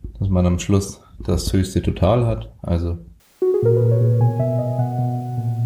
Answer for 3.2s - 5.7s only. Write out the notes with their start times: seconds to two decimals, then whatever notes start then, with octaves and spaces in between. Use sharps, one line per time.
3.42 F#4
3.54 G#4
3.62 A#2 A#4
3.77 A#2 B4
3.91 C#5
4.01 A#2
4.20 B2 G#5
4.39 B2 E5
4.59 B2 D#5
4.78 B2 F#5
4.99 B2
5.17 B2
5.37 A#2